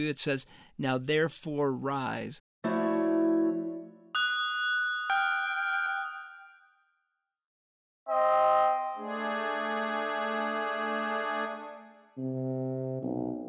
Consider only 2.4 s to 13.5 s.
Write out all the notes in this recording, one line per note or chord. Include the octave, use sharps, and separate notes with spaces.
F3 A3 E4 F#4 C#5 D5
D#6 F#6
G5 F6
C4 D#5
A3 D4 G#4
C3
B1